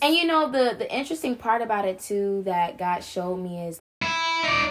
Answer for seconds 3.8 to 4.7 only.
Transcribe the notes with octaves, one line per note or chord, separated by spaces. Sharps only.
E4
D#4 D5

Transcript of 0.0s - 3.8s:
And you know the the interesting part about it too that God showed me is